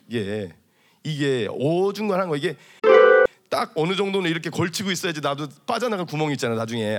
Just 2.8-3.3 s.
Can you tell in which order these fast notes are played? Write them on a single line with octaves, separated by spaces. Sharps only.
A4 C5 G4 F#5 B4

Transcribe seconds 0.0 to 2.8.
이게. 이게 어중간한 거. 이게